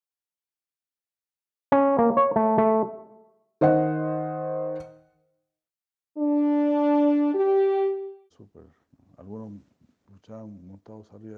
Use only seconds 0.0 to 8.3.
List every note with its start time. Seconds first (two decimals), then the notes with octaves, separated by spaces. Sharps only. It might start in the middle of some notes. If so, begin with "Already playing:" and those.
1.72 C#4
1.99 A#3
2.17 C#5
2.36 A3
2.58 A3
3.61 D#3 C5 D#5 F#5
6.18 D4
7.34 G4